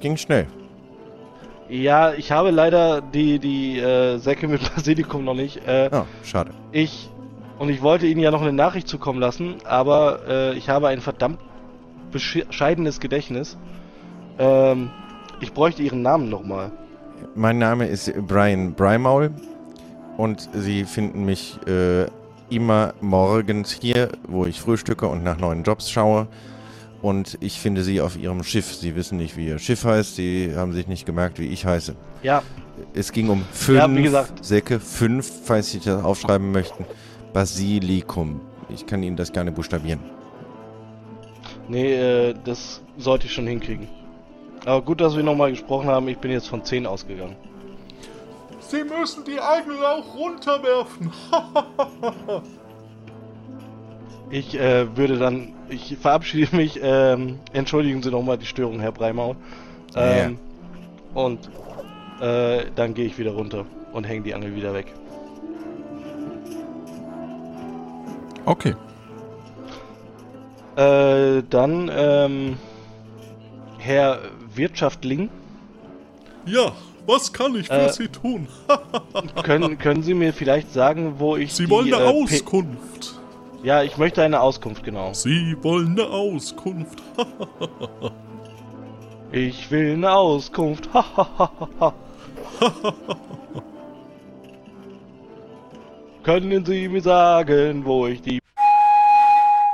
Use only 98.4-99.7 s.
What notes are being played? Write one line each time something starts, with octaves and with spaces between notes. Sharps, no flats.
G#5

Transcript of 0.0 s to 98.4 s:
ging schnell. Ja, ich habe leider die, die äh, Säcke mit Basilikum noch nicht. Äh, Ah, schade. Ich und ich wollte Ihnen ja noch eine Nachricht zukommen lassen, aber äh, ich habe ein verdammt bescheidenes Gedächtnis. Ähm, ich bräuchte Ihren Namen nochmal. Mein Name ist Brian Breimaul und Sie finden mich äh, immer morgens hier, wo ich frühstücke und nach neuen Jobs schaue. Und ich finde Sie auf Ihrem Schiff. Sie wissen nicht, wie Ihr Schiff heißt. Sie haben sich nicht gemerkt, wie ich heiße. Ja, Es ging um fünf Ja, wie gesagt. Säcke, fünf, falls Sie das aufschreiben möchten. Basilikum. Ich kann Ihnen das gerne buchstabieren. nee, äh, das sollte ich schon hinkriegen. Aber gut, dass wir nochmal gesprochen haben. Ich bin jetzt von 10 ausgegangen. Sie müssen die Angel auch runterwerfen. Ich äh, würde dann, ich verabschiede mich. Ähm, entschuldigen Sie nochmal die Störung, Herr Breimaul. Ähm, Und äh, dann gehe ich wieder runter und hänge die Angel wieder weg. Okay. Äh, dann, ähm, Herr Wirtschaftling, Ja, was kann ich für Äh, Sie tun? können, können Sie mir vielleicht sagen, wo ich Sie die, wollen eine äh, P- Auskunft. Ja, ich möchte eine Auskunft, genau. Sie wollen eine Auskunft. Ich will eine Auskunft. Können Sie mir sagen, wo ich die